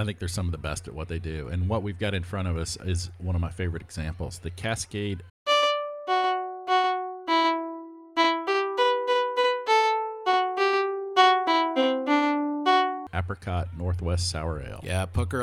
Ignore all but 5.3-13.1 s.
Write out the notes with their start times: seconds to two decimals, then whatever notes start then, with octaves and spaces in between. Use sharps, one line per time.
5.47 D5
6.08 F#4
6.68 F#4
7.28 E4
8.17 E4
8.47 G4
8.78 B4
9.08 B4
9.37 B4
9.67 A4
10.27 F#4
10.58 G4
11.17 F#4
11.47 E4
11.77 C4
12.07 D4
12.66 F#4